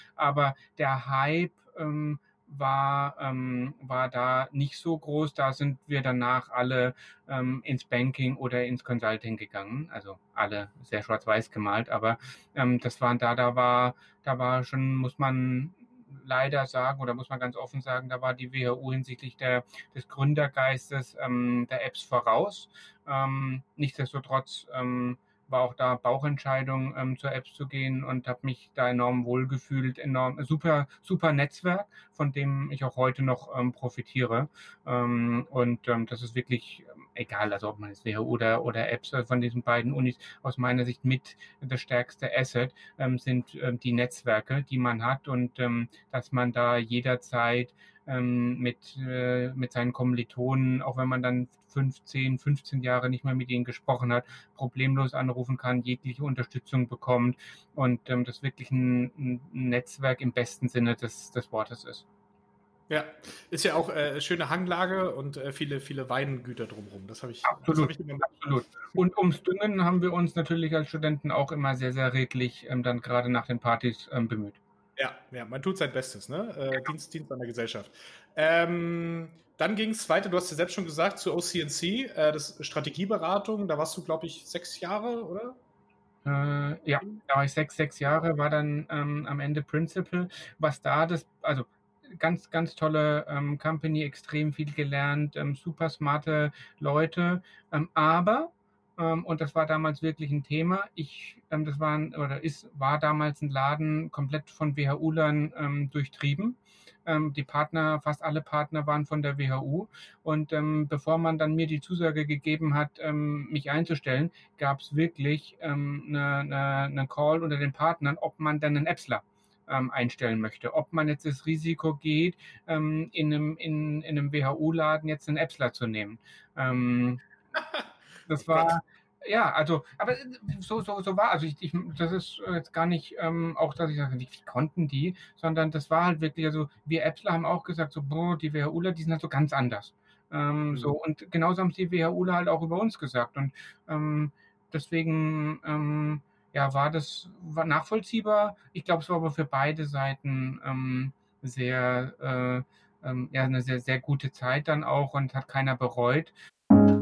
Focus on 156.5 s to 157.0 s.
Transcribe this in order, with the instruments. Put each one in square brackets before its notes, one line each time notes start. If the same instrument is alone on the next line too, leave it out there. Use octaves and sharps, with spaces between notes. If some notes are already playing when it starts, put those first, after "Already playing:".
[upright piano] G#2 G#3 C#4